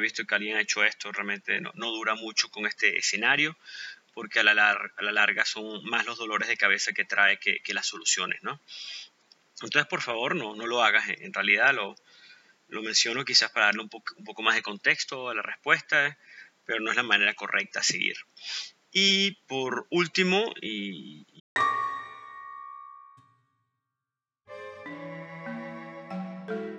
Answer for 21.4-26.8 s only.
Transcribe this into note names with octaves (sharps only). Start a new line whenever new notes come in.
C#6 D6 A#6
G#4 C5 D5
E3 D4 C#5
A#3
F#3 G5
G#3 E4 F#4 A4